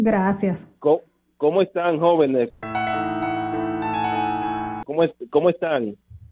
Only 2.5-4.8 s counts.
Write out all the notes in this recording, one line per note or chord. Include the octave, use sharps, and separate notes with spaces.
A2 E5
F#5
E5
E3 A3 D#4
A2 F#5
E3 A3 D#4
A2 A5
G#5
F#5
E3 A3 D#4 G#5
A2 G#5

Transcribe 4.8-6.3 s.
¿Cómo, es- cómo están?